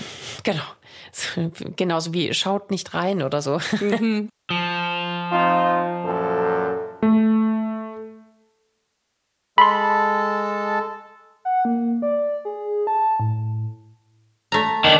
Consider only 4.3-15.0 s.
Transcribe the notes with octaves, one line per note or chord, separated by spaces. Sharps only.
F3
C4 D#4 F4
F#2 A#2 A4
A3
G#3 A4 A5 B5 C6
F#5
A#3
D5
G#4
A5
A2
A3 A#5
D#3 D4